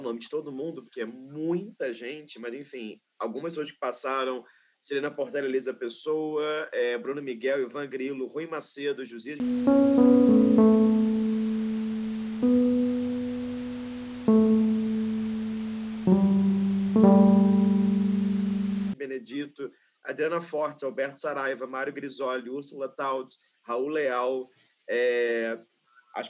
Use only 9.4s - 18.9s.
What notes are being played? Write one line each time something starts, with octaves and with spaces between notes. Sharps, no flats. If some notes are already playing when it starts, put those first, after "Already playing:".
Already playing: B3
C#4
B3
A3
A3
B3
A3
F#3
G3
A3
G3